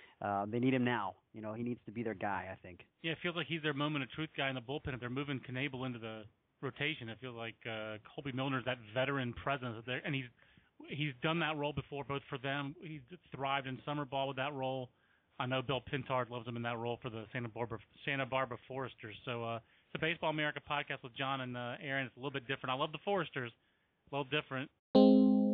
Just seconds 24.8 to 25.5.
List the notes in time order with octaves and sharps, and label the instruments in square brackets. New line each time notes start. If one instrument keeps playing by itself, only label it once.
[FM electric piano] G#3 C4